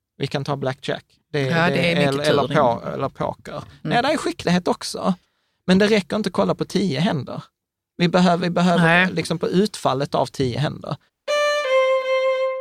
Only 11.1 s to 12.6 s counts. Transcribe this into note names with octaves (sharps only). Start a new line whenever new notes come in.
D5
C5
C5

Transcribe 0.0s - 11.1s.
Vi kan ta blackjack. Det, Ja, det är mycket eller, eller, det. eller poker. Mm. Nej, det är skicklighet också. Men det räcker inte att kolla på tio händer. Vi behöver, vi behöver Nej. liksom på utfallet av tio händer.